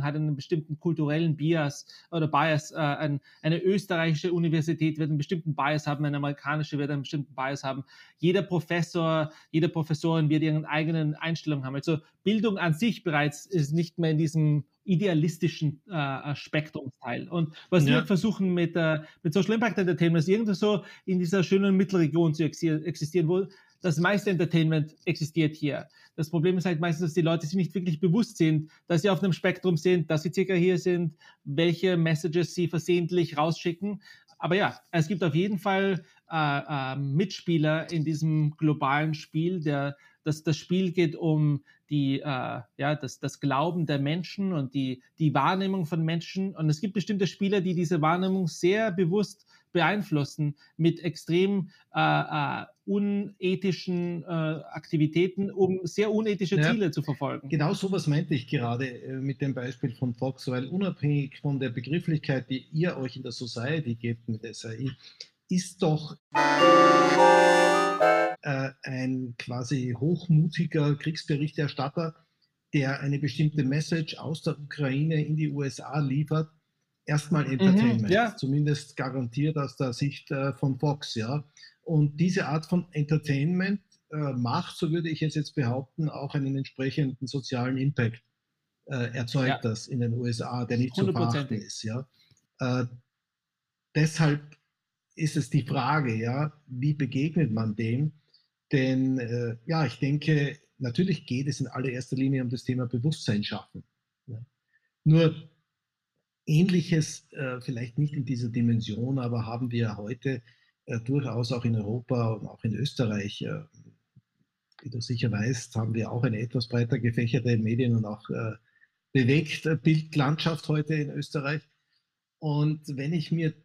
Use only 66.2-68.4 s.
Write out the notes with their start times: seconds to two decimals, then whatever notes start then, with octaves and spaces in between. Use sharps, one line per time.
66.35 D3 C#4 E4 B4 D#5 A5
66.59 F3 G3 E4 F#4 C5 D6 F7
67.18 D4 G4 C5 G#5 A#5
67.73 D#6
68.00 E3 A4 C5 D#5 F#5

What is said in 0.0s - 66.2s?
hat einen bestimmten kulturellen Bias oder Bias. Äh, ein, eine österreichische Universität wird einen bestimmten Bias haben, eine amerikanische wird einen bestimmten Bias haben. Jeder Professor, jede Professorin wird ihren eigenen Einstellungen haben. Also Bildung an sich bereits ist nicht mehr in diesem idealistischen äh, Spektrumsteil. Und was ja. wir versuchen mit, äh, mit Social Impact Entertainment ist irgendwie so in dieser schönen Mittelregion zu existieren, wo das meiste Entertainment existiert hier. Das Problem ist halt meistens, dass die Leute sich nicht wirklich bewusst sind, dass sie auf einem Spektrum sind, dass sie circa hier sind, welche Messages sie versehentlich rausschicken. Aber ja, es gibt auf jeden Fall äh, äh, Mitspieler in diesem globalen Spiel, der dass das Spiel geht um die, äh, ja, das, das Glauben der Menschen und die, die Wahrnehmung von Menschen. Und es gibt bestimmte Spieler, die diese Wahrnehmung sehr bewusst beeinflussen mit extrem äh, äh, unethischen äh, Aktivitäten, um sehr unethische ja, Ziele zu verfolgen. Genau sowas meinte ich gerade äh, mit dem Beispiel von Fox, weil unabhängig von der Begrifflichkeit, die ihr euch in der Society gebt mit SAI, ist doch